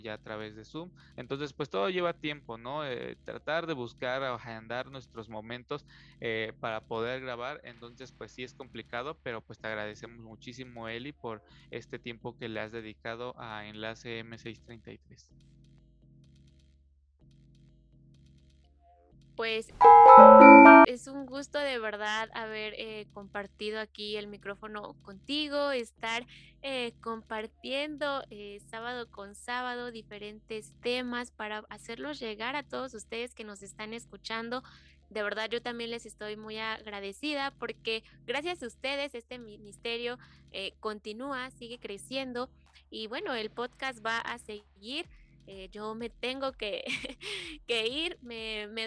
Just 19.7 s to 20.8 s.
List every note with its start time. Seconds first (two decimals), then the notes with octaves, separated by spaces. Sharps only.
19.81 A#4 G5 G#5 B5
20.06 C5 G5 A5 B5 E6
20.17 A3 C#5 D5
20.39 C#4 E4 A5 D7
20.65 E5 A#5 D6 F6 G6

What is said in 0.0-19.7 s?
ya a través de Zoom, entonces pues todo lleva tiempo, ¿no? Eh, tratar de buscar, agendar nuestros momentos para poder grabar, entonces pues sí es complicado, pero pues te agradecemos muchísimo Eli por este tiempo que le has dedicado a Enlace M633. Pues